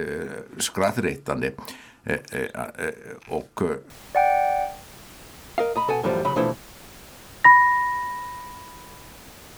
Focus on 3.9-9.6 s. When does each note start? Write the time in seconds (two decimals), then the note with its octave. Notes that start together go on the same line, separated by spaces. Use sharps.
4.15 D5 F#5 G5
5.58 A#4 D#5 F5
5.76 D#5 A#5 B5
5.88 B2 A4 F#5 G#5
6.03 F#2 A2 E3 F3 G3
6.25 C#2 C#3 F#3 B5
6.36 B2 D3 E3 F3 A3 E4
7.44 B5 A#6